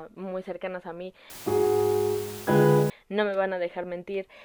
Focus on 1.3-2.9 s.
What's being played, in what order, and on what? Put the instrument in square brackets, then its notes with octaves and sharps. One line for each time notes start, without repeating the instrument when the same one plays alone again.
[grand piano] G#2 F#4 G#4
D3 G#3 F4 B4 G5 G#6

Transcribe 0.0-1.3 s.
muy cercanas a mí